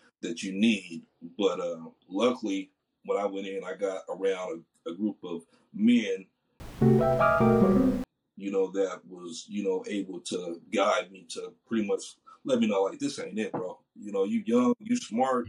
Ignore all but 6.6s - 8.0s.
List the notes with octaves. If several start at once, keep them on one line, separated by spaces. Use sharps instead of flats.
C3 A3 F#4 G4
B4 E5 G5
D#5 E5 G#5 D6 D#6 F6
B2 A3 F#4 A#4 G5 D6
G3 G#3 F#4 B4 C#5
B3 C4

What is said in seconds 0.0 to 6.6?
that you need. But uh, luckily, when I went in, I got around a, a group of men,